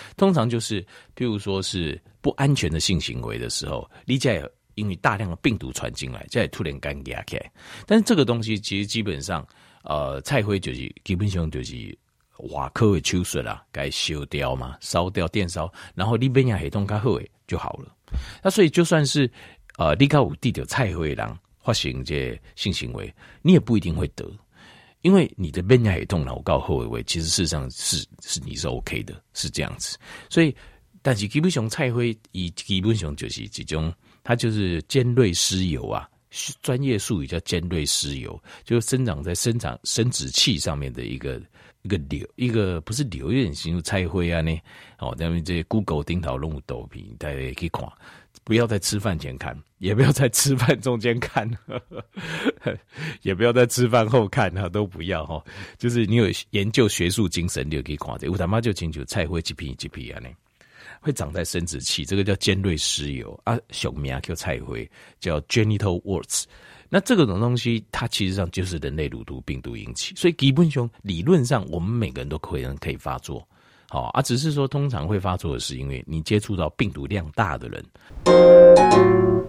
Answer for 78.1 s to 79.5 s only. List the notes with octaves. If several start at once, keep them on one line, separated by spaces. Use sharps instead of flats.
F3 F#3 C4 D#4 A#4 C5
A#2 F#3 G#5
A2 F#3 F4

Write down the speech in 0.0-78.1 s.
通常就是，譬如说是不安全的性行为的时候，你在因为大量的病毒传进来，再突然干起来。但是这个东西其实基本上，呃，菜灰就是基本上就是瓦科的手术啦，该烧掉嘛，烧掉电烧，然后你免疫系统较好就好了。那所以就算是呃，你有地的菜灰人。发生这性行为，你也不一定会得，因为你的免疫系统脑告后位，其实事实上是是你是 OK 的，是这样子。所以，但是基本上菜灰以基本上就是这种，它就是尖锐湿疣啊，专业术语叫尖锐湿疣，就是生长在生长生殖器上面的一个一个瘤，一个不是瘤，有点形容菜灰啊呢。哦，咱们这些 Google 顶头龙豆皮，大家也可以看。不要在吃饭前看，也不要在吃饭中间看，呵呵，也不要在吃饭后看哈，都不要哈。就是你有研究学术精神，你就可以看这。我他妈就清楚，菜会几片几片啊呢？会长在生殖器，这个叫尖锐湿疣啊，小名叫菜灰，叫 genital warts。那这个种东西，它其实上就是人类乳头病毒引起，所以基本上理论上，我们每个人都可能可以发作。好啊，只是说通常会发作的是因为你接触到病毒量大的人，